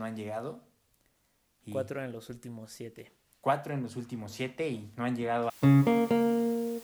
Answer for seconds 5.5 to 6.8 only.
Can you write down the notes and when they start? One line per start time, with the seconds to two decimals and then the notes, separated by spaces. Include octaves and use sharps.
5.63 C#3
5.87 A#3
6.11 A#3